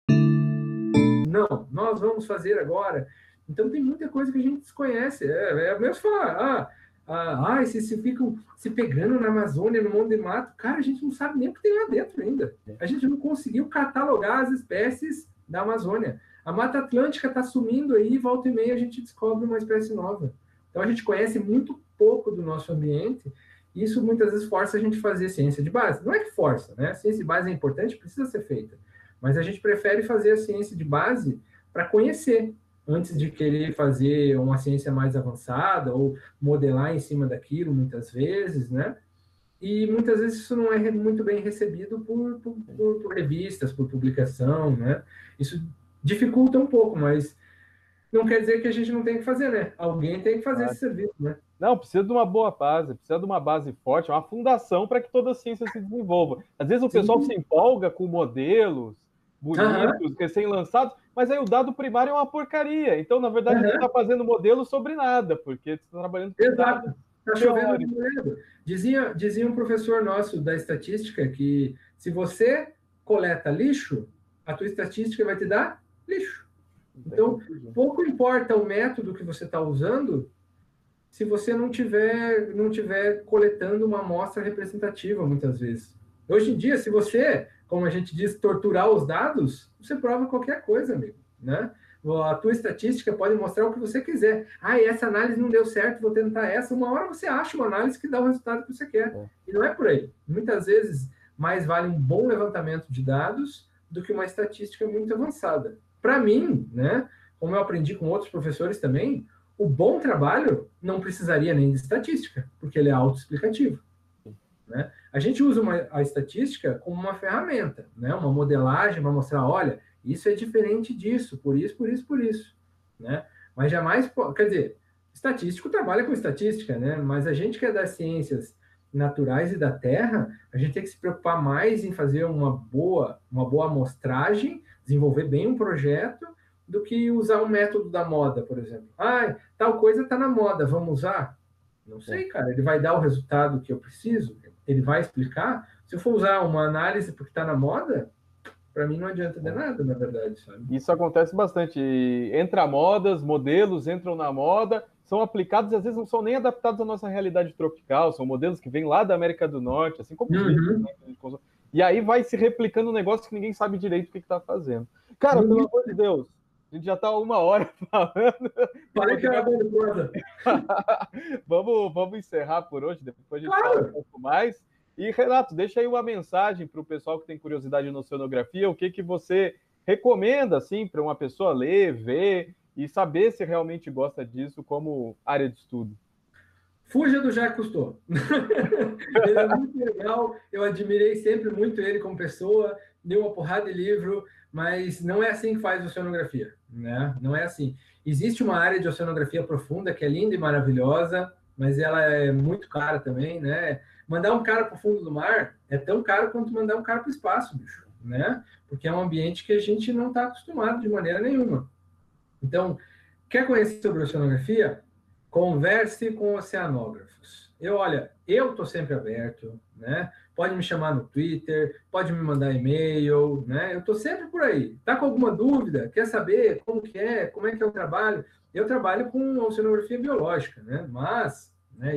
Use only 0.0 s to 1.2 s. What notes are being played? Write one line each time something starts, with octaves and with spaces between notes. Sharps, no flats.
D3 A3 E4
B2 A3 D4 A4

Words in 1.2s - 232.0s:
não, nós vamos fazer agora. Então tem muita coisa que a gente desconhece. É, é mesmo falar, ah, ah, ah se, se ficam se pegando na Amazônia, no mundo de mato, cara, a gente não sabe nem o que tem lá dentro ainda. A gente não conseguiu catalogar as espécies da Amazônia. A Mata Atlântica está sumindo aí, volta e meia a gente descobre uma espécie nova. Então a gente conhece muito pouco do nosso ambiente isso muitas vezes força a gente fazer ciência de base. Não é que força, né? A ciência de base é importante, precisa ser feita. Mas a gente prefere fazer a ciência de base para conhecer, antes de querer fazer uma ciência mais avançada ou modelar em cima daquilo, muitas vezes, né? E muitas vezes isso não é muito bem recebido por, por, por revistas, por publicação, né? Isso dificulta um pouco, mas não quer dizer que a gente não tem que fazer, né? Alguém tem que fazer esse serviço, né? Não, precisa de uma boa base, precisa de uma base forte, uma fundação para que toda a ciência se desenvolva. Às vezes o Sim. pessoal se empolga com modelos, bonitos, uhum. recém-lançados, mas aí o dado primário é uma porcaria. Então, na verdade, uhum. você está fazendo modelo sobre nada, porque você está trabalhando com Exato. Está chovendo Dizia, dizia um professor nosso da estatística que se você coleta lixo, a tua estatística vai te dar lixo. Então, pouco importa o método que você está usando se você não tiver, não tiver coletando uma amostra representativa, muitas vezes. Hoje em dia, se você, como a gente diz, torturar os dados, você prova qualquer coisa, amigo, né? A tua estatística pode mostrar o que você quiser. Ah, essa análise não deu certo, vou tentar essa. Uma hora você acha uma análise que dá o resultado que você quer. É. E não é por aí. Muitas vezes, mais vale um bom levantamento de dados do que uma estatística muito avançada. Para mim, né, como eu aprendi com outros professores também, o bom trabalho não precisaria nem de estatística, porque ele é autoexplicativo. Né? A gente usa uma, a estatística como uma ferramenta, né? uma modelagem para mostrar, olha, isso é diferente disso, por isso, por isso, por isso. Né? Mas jamais, quer dizer, estatístico trabalha com estatística, né? mas a gente que é das ciências naturais e da Terra, a gente tem que se preocupar mais em fazer uma boa, uma boa amostragem desenvolver bem um projeto do que usar um método da moda, por exemplo. Ah, tal coisa está na moda, vamos usar? Não sei, cara. Ele vai dar o resultado que eu preciso? Ele vai explicar? Se eu for usar uma análise porque está na moda, para mim não adianta de nada, na verdade, sabe? Isso acontece bastante. Entra modas, modelos entram na moda, são aplicados e às vezes não são nem adaptados à nossa realidade tropical, são modelos que vêm lá da América do Norte, assim como uhum. né, e aí vai se replicando um negócio que ninguém sabe direito o que está fazendo. Cara, pelo amor de Deus, a gente já está uma hora falando. Falei que era vamos, vamos encerrar por hoje, depois a gente claro. fala um pouco mais. E, Renato, deixa aí uma mensagem para o pessoal que tem curiosidade no oceanografia, o que, que você recomenda, assim, para uma pessoa ler, ver e saber se realmente gosta disso como área de estudo. Fuja do Jacques Cousteau. ele é muito legal, eu admirei sempre muito ele como pessoa, deu uma porrada de livro, mas não é assim que faz oceanografia, né? Não é assim. Existe uma área de oceanografia profunda que é linda e maravilhosa, mas ela é muito cara também, né? Mandar um cara para o fundo do mar é tão caro quanto mandar um cara para o espaço, bicho, né? Porque é um ambiente que a gente não está acostumado de maneira nenhuma. Então, quer conhecer sobre oceanografia? Converse com oceanógrafos. Eu, olha, eu estou sempre aberto, né? Pode me chamar no Twitter, pode me mandar e-mail, né? Eu estou sempre por aí. Tá com alguma dúvida? Quer saber como que é, como é que é o trabalho? Eu trabalho com oceanografia biológica, né? Mas, né?